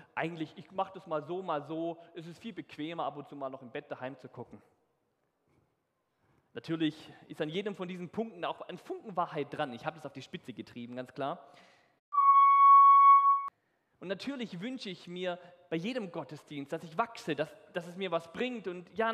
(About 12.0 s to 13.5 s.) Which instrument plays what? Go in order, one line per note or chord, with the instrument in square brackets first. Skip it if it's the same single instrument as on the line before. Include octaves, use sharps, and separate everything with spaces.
[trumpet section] C#6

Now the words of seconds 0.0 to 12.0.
Eigentlich, ich mache das mal so, mal so. Es ist viel bequemer, ab und zu mal noch im Bett daheim zu gucken. Natürlich ist an jedem von diesen Punkten auch ein Funken Wahrheit dran. Ich habe das auf die Spitze getrieben, ganz klar.